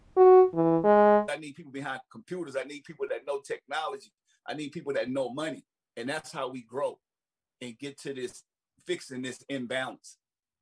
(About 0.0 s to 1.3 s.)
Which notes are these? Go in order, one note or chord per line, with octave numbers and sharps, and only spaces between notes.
F#4
E3
G#3